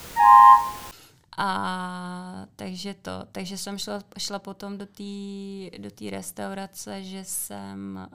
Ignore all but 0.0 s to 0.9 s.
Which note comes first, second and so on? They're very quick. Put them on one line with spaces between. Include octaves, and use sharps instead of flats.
A#5 G#5 C6